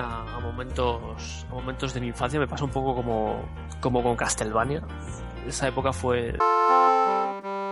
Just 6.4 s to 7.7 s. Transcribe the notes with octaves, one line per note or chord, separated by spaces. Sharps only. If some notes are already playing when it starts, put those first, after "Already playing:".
Already playing: F4 A4
C4
G3
G3